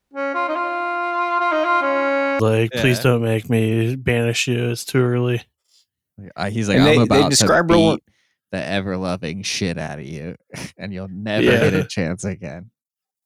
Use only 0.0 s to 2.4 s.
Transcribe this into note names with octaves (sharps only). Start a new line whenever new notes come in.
C#4
F4
D#4
F4
F4
D#4
F4
C#4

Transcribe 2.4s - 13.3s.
Like, please don't make me banish you. It's too early. I- he's like, And I'm they- they about describe to Roland- beat the ever loving shit out of you, and you'll never Yeah. get a chance again.